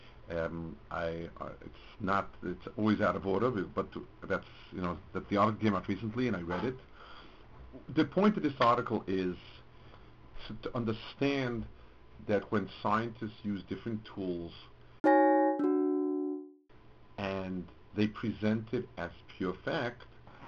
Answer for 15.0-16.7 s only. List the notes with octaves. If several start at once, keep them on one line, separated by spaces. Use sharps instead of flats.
D#4 F#4 C#5 G#5 A#6
D4 F#4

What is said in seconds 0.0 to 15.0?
Um, I, uh, it's not, it's always out of order, but that's, you know, that the article came out recently and I read it. The point of this article is to, to understand that when scientists use different tools